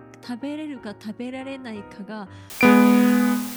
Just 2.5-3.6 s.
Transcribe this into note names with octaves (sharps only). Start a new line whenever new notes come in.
G#3 B3 D7